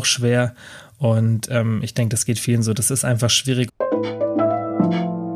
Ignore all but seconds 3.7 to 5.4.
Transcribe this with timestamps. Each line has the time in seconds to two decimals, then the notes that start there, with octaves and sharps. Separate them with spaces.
3.80 C5
3.92 A2 B4
4.21 D5
4.36 A2 E5
4.50 F5
4.79 F3